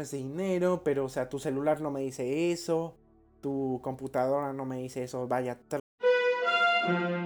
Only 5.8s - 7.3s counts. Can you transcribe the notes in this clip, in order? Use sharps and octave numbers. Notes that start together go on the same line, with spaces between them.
B4
F5
F3